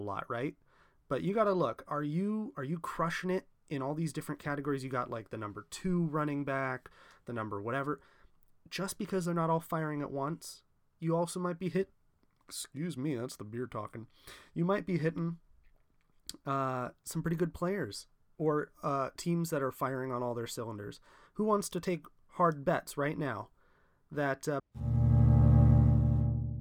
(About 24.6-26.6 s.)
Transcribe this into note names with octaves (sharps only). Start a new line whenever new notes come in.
D2 A#2